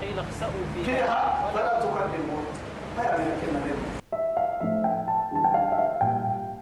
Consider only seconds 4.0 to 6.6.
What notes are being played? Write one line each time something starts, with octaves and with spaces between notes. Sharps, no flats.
E5
F5
A2 F3 A3 E5
G5
A5
E2 D3 G3 A5
G5
F5
E5
F5
A#2 G3 G5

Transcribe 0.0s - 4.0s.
قيل اخسأوا فيها. فيها فلا تقدموا. ما يعني كنا نبي